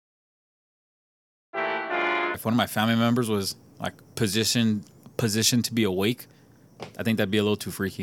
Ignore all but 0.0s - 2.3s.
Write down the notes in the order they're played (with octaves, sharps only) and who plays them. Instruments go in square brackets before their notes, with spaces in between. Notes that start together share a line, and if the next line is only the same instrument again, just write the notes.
[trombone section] A#2 E3 A3 E4 G4
F#2 F3 G#3 D4 F4